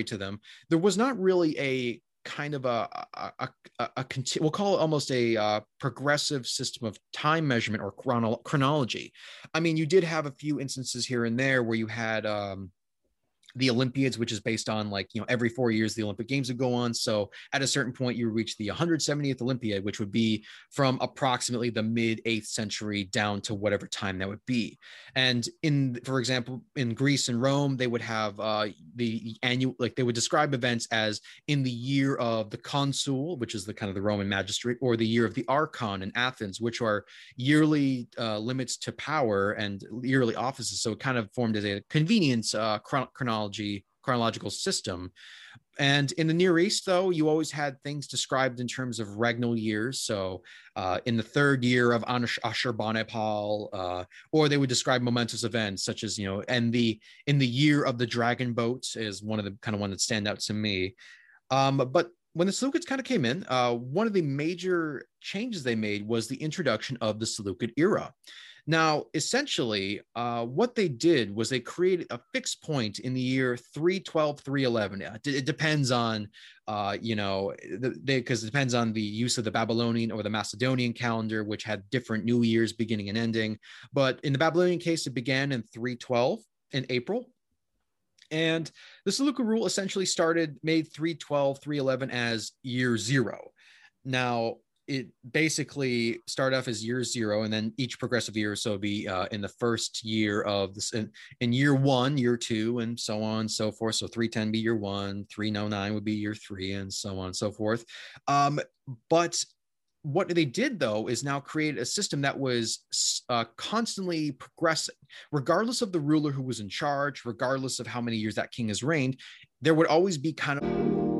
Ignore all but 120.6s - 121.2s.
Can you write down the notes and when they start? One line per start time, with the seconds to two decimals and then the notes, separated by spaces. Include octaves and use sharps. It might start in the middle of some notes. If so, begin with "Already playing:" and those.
Already playing: D#3 G3 A#3 F4
120.78 D#3 G3 A#3 F4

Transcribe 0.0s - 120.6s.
to them, there was not really a kind of a, a, a, a, a we'll call it almost a uh, progressive system of time measurement or chrono- chronology. I mean, you did have a few instances here and there where you had um, the Olympiads, which is based on like, you know, every four years the Olympic Games would go on. So at a certain point, you reach the 170th Olympiad, which would be from approximately the mid 8th century down to whatever time that would be. And in, for example, in Greece and Rome, they would have uh, the annual, like they would describe events as in the year of the consul, which is the kind of the Roman magistrate, or the year of the archon in Athens, which are yearly uh, limits to power and yearly offices. So it kind of formed as a convenience uh, chronology chronology chronological system. And in the Near East, though, you always had things described in terms of regnal years. So, uh, in the third year of Ashurbanipal, uh, or they would describe momentous events such as, you know, and the in the year of the dragon boat is one of the kind of one that stand out to me. Um, but when the Seleucids kind of came in, uh, one of the major changes they made was the introduction of the Seleucid era. Now, essentially, uh, what they did was they created a fixed point in the year 312, 311. It, it depends on, uh, you know, because it depends on the use of the Babylonian or the Macedonian calendar, which had different new years beginning and ending. But in the Babylonian case, it began in 312 in April. And the Seleucid rule essentially started, made 312, 311 as year zero. now it basically start off as year zero and then each progressive year so be uh, in the first year of this in, in, year one year two and so on and so forth. So 310 be year one 309 would be year three and so on and so forth. Um, but what they did though is now create a system that was uh, constantly progressing. Regardless of the ruler who was in charge regardless of how many years that king has reigned there would always be kind